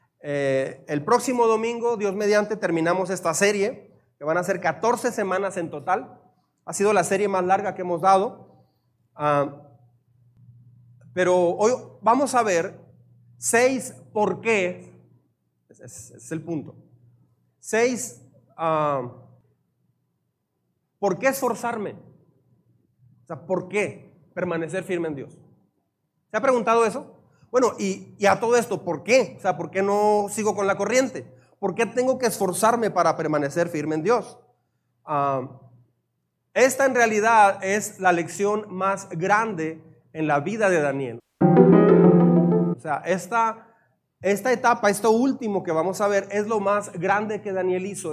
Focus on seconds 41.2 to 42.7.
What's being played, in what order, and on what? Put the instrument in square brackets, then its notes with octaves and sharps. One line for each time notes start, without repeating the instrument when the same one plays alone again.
[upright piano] D#3 F3 [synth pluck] F#3
[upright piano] F3 G3 [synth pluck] B3
[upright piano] F#3 G#3 [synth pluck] E4
[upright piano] F3 G3 [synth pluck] A4
[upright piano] D#3 F3 [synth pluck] F#3
[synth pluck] B3
E4
A4